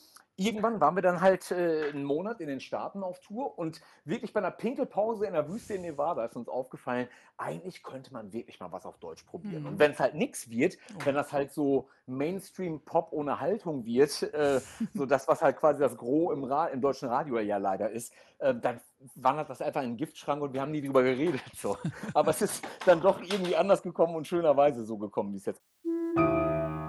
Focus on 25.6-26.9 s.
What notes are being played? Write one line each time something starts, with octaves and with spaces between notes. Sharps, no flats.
E4
D#2 E5 D#6 D7